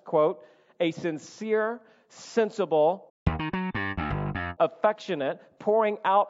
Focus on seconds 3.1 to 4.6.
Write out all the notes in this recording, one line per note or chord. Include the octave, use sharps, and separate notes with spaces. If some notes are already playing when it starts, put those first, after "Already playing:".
D#2
D#3
F#3
G2
D2
G1
F2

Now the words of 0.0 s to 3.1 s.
quote, a sincere, sensible,